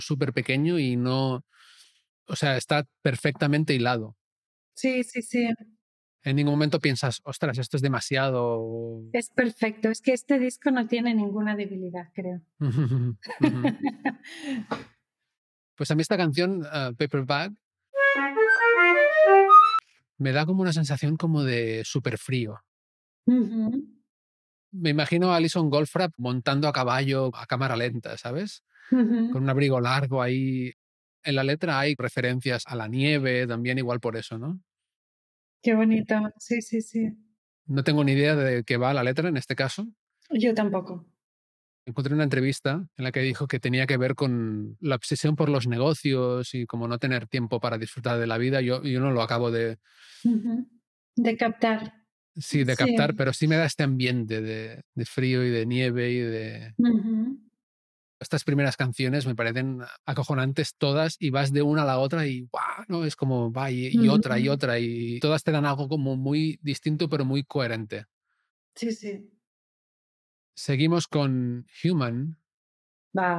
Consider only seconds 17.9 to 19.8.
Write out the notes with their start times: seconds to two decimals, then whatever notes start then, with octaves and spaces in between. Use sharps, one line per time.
17.95 C#5
18.16 C#4
18.35 A4
18.47 G6
18.59 A#4
18.75 F4
18.94 D5
19.08 D#5
19.27 G4
19.47 D#6
19.61 E6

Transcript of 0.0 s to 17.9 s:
súper pequeño y no. O sea, está perfectamente hilado. Sí, sí, sí. En ningún momento piensas, ostras, esto es demasiado. Es perfecto. Es que este disco no tiene ninguna debilidad, creo. Pues a mí esta canción, uh, Paper Bag,